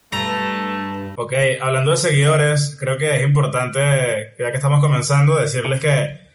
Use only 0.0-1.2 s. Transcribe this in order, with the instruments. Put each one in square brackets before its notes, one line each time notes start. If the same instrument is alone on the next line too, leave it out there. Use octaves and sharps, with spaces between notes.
[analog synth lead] G2 [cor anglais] A3 [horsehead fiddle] B4 A5 [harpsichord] A#5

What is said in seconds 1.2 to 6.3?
Ok, hablando de seguidores, creo que es importante, ya que estamos comenzando, decirles que